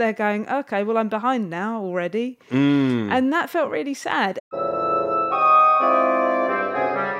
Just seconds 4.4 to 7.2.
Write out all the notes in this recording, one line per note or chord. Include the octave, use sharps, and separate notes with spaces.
E2 A2 C#3 F3 E6
D#5 F#5 G5 C#6 D#6
G#3 C4 E4 F4 D5
G2 C4
D2 C3 C#4 F#4 G#4
C#3 G3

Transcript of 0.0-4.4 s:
there going, okay, well I'm behind now already. And that felt really sad.